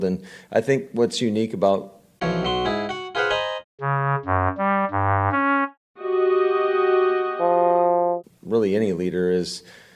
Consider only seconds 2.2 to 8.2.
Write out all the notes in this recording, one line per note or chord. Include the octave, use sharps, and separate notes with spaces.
B1 E3 F3 C#5
B1 F#3 C6
G#2 E4 G#4
F#4 F#5
F4 G#4 B4 C5 F5 F#5
C5 D#5 G#5 A#5 B5
C#3
F#2
G3
G2
C#4
F#4 G4 D#5
F3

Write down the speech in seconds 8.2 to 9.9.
really any leader is